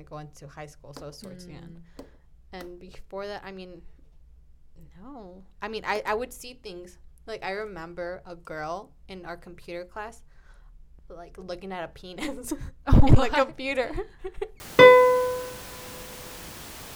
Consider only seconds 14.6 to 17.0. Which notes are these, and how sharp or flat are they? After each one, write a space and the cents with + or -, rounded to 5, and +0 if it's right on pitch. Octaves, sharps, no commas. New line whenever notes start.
B4 +30